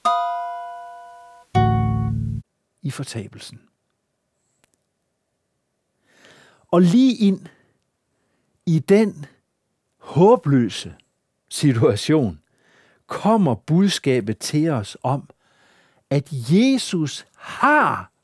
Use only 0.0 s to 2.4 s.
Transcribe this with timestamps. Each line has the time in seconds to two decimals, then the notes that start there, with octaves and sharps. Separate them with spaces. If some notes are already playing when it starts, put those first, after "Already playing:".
0.05 B4 F5 D#6
1.55 A1 D2 A2 F#4